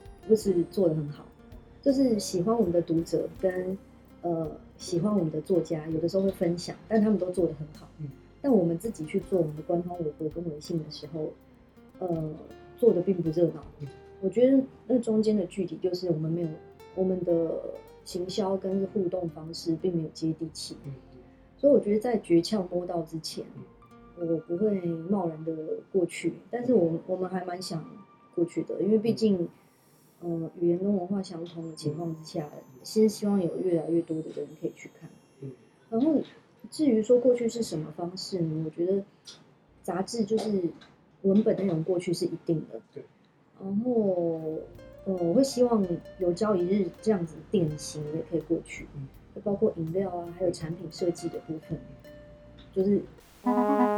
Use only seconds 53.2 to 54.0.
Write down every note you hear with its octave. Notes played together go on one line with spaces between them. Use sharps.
G#3 B3
B3
C#4
B3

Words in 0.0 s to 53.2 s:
不是做的很好，就是喜欢我们的读者跟呃喜欢我们的作家，有的时候会分享，但他们都做的很好。嗯，但我们自己去做我们的官方微博跟微信的时候，呃，做的并不热闹。我觉得那中间的具体就是我们没有我们的行销跟互动方式并没有接地气。嗯，所以我觉得在诀窍摸到之前。我不会贸然的过去，但是我我们还蛮想过去的，因为毕竟，呃，语言跟文化相同的情况之下，其实希望有越来越多的人可以去看。嗯，然后至于说过去是什么方式呢？我觉得杂志就是文本内容过去是一定的。对。然后，呃，我会希望有朝一日这样子典型也可以过去，就包括饮料啊，还有产品设计的部分，就是。